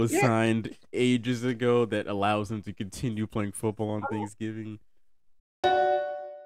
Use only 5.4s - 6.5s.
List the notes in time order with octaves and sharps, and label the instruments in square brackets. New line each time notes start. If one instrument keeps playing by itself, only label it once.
[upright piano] F#4 [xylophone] D5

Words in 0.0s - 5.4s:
was Yeah. signed ages ago that allows them to continue playing football on Thanksgiving.